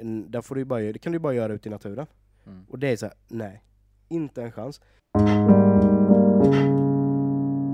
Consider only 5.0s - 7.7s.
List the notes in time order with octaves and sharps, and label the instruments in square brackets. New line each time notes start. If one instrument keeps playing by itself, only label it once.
[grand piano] G#2
G3 A#3
G#2
G3 A#3
C#3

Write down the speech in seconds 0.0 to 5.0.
där får du bara, det kan du ju bara göra ute i naturen. Mm. Och det är så här, nej, inte en chans.